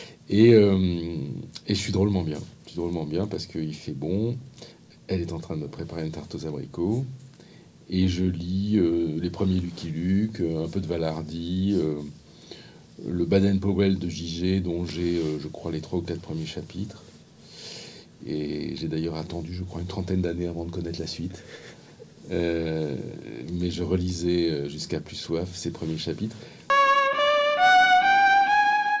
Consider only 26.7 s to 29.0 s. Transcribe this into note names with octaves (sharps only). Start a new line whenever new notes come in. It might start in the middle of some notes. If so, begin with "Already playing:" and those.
Already playing: C#5
D5
F#5
G5
G#5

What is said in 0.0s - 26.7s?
Et, euh, et, je suis drôlement bien. Je suis drôlement bien parce qu'il fait bon. Elle est en train de me préparer une tarte aux abricots. Et je lis euh, les premiers Lucky Luke, euh, un peu de Valardi, le Baden-Powell de JG, dont j'ai, je crois, les trois ou quatre premiers chapitres. Et j'ai d'ailleurs attendu, je crois, une trentaine d'années avant de connaître la suite. Euh, mais je relisais euh, jusqu'à plus soif ces premiers chapitres